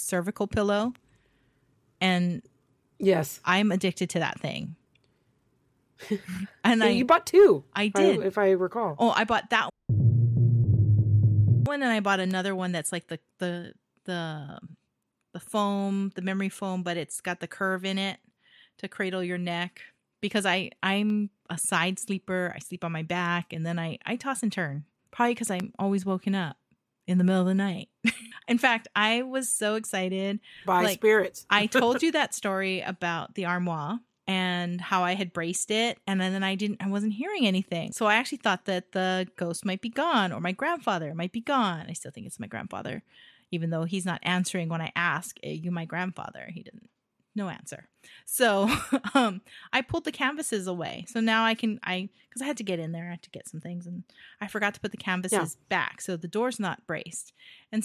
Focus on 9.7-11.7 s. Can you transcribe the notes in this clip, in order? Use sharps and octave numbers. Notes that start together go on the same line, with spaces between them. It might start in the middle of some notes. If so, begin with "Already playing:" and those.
G#2
A#2
A#2
G2
G#2
G#2
G#2
A#2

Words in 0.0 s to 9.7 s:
cervical pillow. And Yes, I'm addicted to that thing. and Yeah, I you bought two. I if did. if I recall. Oh, I bought that